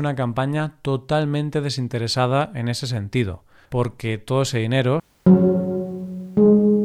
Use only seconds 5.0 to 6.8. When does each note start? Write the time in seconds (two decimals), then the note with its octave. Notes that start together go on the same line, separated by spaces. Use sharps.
5.26 F#3
6.37 G#3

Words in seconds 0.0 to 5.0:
una campaña totalmente desinteresada en ese sentido, porque todo ese dinero